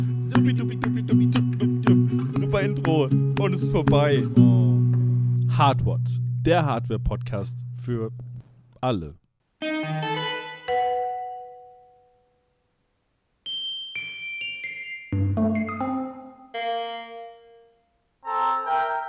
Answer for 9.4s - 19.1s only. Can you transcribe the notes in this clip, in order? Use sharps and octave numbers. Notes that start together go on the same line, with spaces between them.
D#4
D#3
A4
B4
B4 F#5
G7
D7
F7
C7
G2
A3
C7
D#6
C4
A#3
C4 A4 A#5
A#4 E5 G5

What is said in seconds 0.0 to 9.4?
Supi dubi dub dub dub. Super Intro und es ist vorbei. Oh. Der Hardware-Podcast für alle.